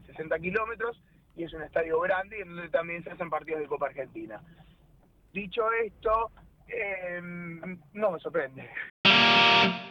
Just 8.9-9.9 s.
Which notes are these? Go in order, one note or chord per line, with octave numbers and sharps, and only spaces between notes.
G3 A#3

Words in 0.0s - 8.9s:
60 kilómetros y es un estadio grande y en donde también se hacen partidos de Copa Argentina. Dicho esto, eh, no me sorprende